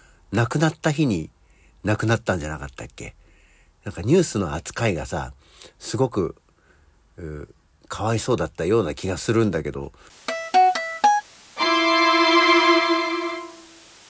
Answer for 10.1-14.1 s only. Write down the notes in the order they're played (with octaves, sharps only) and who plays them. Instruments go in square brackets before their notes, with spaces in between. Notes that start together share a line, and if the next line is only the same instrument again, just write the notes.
[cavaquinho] E5
F#4
E5
G#5
[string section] E4 F4 E5 C6 D6